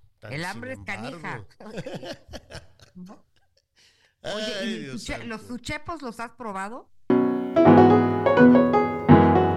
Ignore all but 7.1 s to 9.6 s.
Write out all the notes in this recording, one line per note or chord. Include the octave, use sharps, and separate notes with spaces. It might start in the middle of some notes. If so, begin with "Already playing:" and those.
Already playing: B2 F#3 C#4
E4
G#2 E3 G#3 B3 F#4
F#4
G#4
C#5
E2 B2 B3 B4
C#5
G#4
F#2 E3 G#3 B3
F#4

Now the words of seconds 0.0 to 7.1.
el hambre es canija. Oye, ¿y Dios los suchepos los has probado?